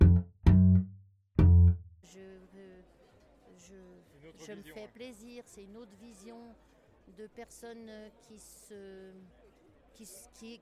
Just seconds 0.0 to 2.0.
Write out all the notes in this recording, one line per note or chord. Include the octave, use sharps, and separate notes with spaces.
F2
F#2
F2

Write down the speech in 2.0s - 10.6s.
Je, je, je me fais plaisir. C'est une autre vision de personnes qui se qui,